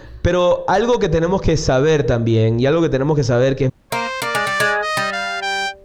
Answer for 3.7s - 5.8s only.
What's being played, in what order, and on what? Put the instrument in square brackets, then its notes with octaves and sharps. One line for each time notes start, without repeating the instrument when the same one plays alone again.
[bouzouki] A#3 [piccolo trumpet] C5
[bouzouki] A#3 [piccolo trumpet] D5
[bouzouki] G#3
G3
G#3
[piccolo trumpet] D#5
[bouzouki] G3
[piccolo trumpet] F5
G5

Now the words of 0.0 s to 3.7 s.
pero algo que tenemos que saber también, y algo que tenemos que saber que es